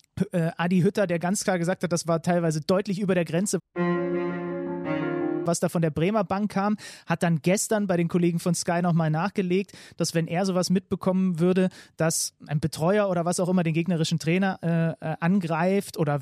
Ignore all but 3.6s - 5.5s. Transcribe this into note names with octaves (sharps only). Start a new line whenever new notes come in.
F3 F4
C#4
F3 F4
F4
C#4
F3
D#3 C#4
F4
D#3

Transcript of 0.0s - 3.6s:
äh, Adi Hütter, der ganz klar gesagt hat, das war teilweise deutlich über der Grenze,